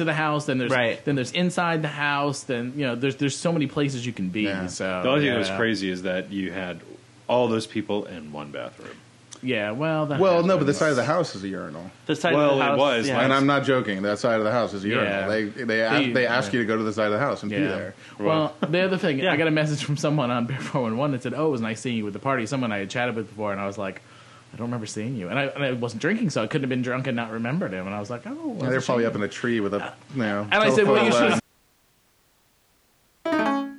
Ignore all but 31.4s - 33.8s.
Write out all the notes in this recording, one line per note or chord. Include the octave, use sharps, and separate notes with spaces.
E4
D#4
A3
C#4